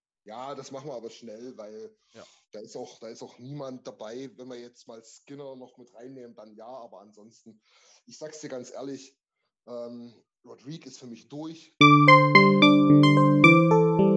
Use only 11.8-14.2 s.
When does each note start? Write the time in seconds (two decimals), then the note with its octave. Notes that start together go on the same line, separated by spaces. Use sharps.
11.81 D3 D6
12.08 C5 C6
12.35 G3 C6
12.62 D4 D6
12.90 D3
13.03 C6
13.17 C5
13.44 E3 D6
13.71 A4
13.99 G3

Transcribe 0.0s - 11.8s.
Ja, das machen wir aber schnell, weil Ja. da, ist auch, da ist auch niemand dabei. Wenn wir jetzt mal Skinner noch mit reinnehmen, dann ja, aber ansonsten, ich sag's dir ganz ehrlich, ähm, Rodrigue ist für mich durch.